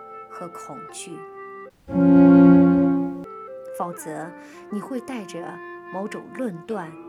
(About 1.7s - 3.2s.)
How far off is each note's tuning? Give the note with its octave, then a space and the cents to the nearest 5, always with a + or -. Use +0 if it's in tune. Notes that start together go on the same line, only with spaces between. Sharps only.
F3 +0 C#4 +0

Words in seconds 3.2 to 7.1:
否则你会带着某种论断、